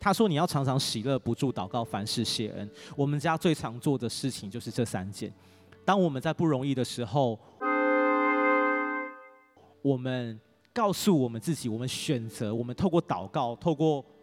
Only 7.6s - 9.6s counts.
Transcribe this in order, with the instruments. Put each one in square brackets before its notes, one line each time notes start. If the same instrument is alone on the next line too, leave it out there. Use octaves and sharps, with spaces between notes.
[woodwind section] C4 D4 G#4 C5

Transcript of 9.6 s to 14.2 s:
我们告诉我们自己，我们选择，我们透过祷告，透过